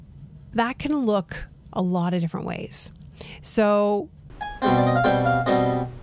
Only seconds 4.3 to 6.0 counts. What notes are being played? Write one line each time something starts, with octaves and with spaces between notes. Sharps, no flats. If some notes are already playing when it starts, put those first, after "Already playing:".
G#5
B2 G3 C4 G5
D5
D#5
F5
B2 G3 C4 G5
F5
B2 G3 C4 D#5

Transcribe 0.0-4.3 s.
that can look a lot of different ways. So